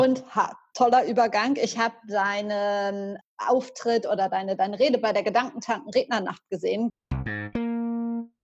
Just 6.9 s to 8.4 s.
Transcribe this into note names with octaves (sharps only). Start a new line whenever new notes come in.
C2
G#2
A#3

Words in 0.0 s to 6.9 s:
Und ha, toller Übergang. Ich habe seinen Auftritt oder deine, deine Rede bei der Gedankentanken Rednernacht gesehen.